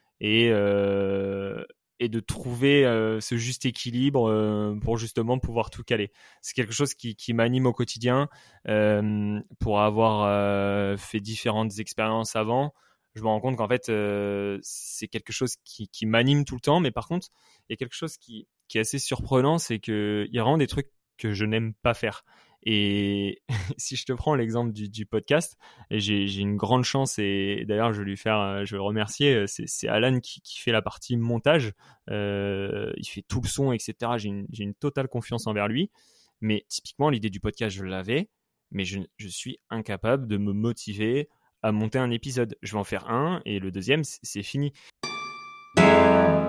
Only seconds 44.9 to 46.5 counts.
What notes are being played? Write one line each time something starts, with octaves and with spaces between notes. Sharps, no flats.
D6
F2 E3 F#3 G#3 E5 F5